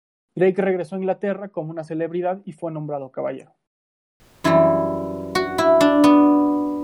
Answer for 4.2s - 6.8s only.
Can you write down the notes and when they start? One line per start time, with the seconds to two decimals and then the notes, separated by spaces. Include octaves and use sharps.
4.44 F#2 E3 G3 E4
5.35 F#4
5.58 E4
5.81 D4
6.04 B3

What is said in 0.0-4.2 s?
Drake regresó a Inglaterra como una celebridad y fue nombrado caballero.